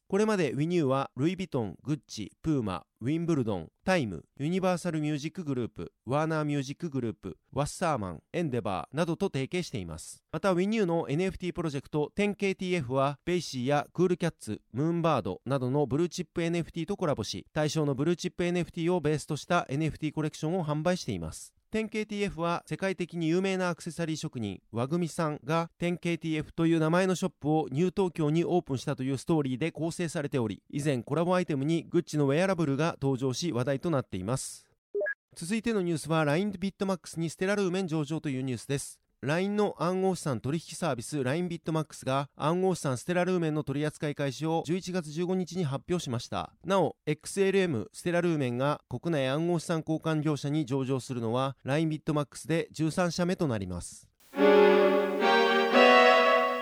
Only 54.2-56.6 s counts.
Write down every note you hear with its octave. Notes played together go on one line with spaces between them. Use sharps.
G3 C#4 D4 F#4 G#4
A#3 G4 C#5 G5
B3 C#5 D#5 E5